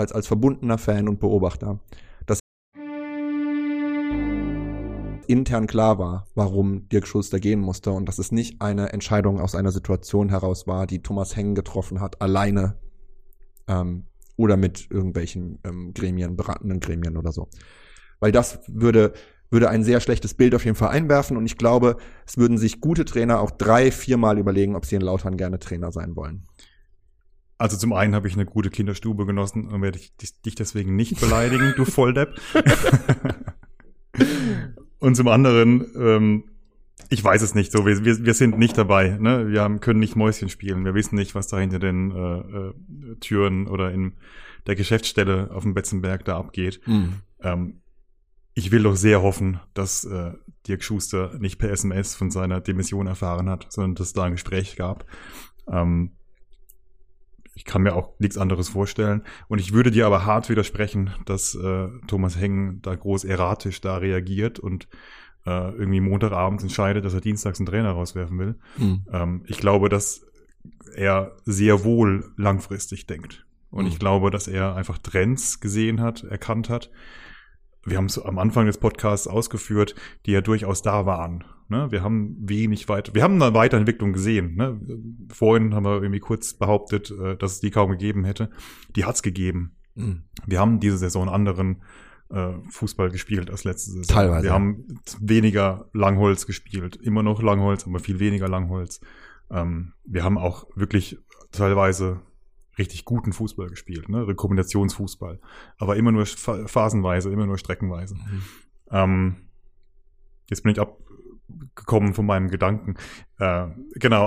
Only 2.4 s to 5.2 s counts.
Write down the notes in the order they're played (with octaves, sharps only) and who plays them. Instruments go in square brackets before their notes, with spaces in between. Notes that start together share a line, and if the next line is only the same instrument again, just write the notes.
[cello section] D4
[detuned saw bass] G#1